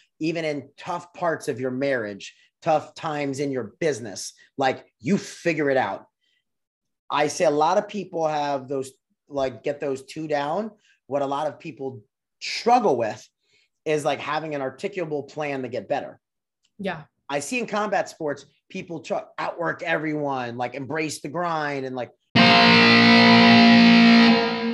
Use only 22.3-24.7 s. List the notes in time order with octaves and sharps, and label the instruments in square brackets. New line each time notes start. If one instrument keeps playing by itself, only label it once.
[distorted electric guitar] A#3 C5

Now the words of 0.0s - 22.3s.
even in tough parts of your marriage, tough times in your business. Like you figure it out. I say a lot of people have those, like, get those two down. What a lot of people struggle with is like having an articulable plan to get better. Yeah. I see in combat sports, people try, outwork everyone, like embrace the grind, and like